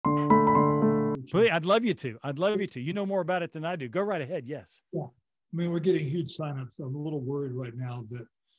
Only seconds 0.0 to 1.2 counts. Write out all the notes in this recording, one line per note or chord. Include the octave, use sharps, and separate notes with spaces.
D3 C6
A3 B5
B5
D3 C6
A3